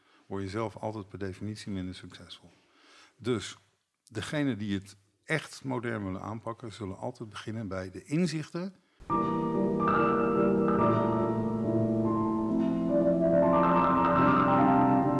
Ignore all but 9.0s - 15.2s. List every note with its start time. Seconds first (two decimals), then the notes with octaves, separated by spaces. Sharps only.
9.10 E3 G3 A#3 A#5 D6
9.52 E3 G3 A#3
9.80 D6
9.88 E6
9.94 E3 G3 A#3 D6 F6
10.36 E3 G3 A#3
10.68 E6
10.78 A#2 A3 E4 A#5 D6
11.20 A#2 A3 E4
11.63 A#2 A3 E4
12.04 A#2 A3 E4 A5 C6
12.47 F3 C4 E4
12.89 F3 C4 E4 D5
13.00 D5
13.10 E5
13.21 E5
13.31 F3 C4 E4 D5
13.42 A5 C6
13.53 A#5 D6
13.63 C6 E6
13.74 F3 C4 E4 A#5 D6
13.84 C6 E6
13.94 A#5 D6
14.05 C6 E6
14.16 C3 G3 D4 C6 E6
14.26 D6 F6
14.37 C6 E6
14.47 G5 A#5
14.58 C3 G3 D4 F5 A5
15.00 C3 G3 D4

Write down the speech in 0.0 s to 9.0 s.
word je zelf altijd per definitie minder succesvol. Dus degene die het echt modern willen aanpakken, zullen altijd beginnen bij de inzichten